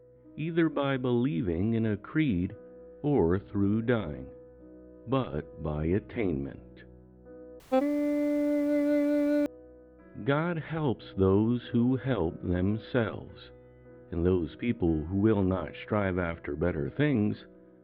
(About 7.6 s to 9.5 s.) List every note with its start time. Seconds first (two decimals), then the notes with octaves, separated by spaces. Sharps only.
7.73 C4
7.81 D4